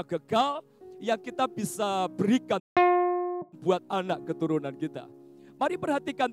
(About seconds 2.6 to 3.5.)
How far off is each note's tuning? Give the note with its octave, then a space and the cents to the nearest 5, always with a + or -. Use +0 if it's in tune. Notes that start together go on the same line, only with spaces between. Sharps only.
F4 +35